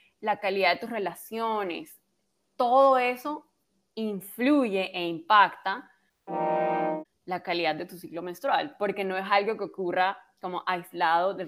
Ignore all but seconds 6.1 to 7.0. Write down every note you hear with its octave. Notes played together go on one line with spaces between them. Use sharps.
E3 F3 G3 A#3 D#4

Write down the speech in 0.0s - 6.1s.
la calidad de tus relaciones, todo eso influye e impacta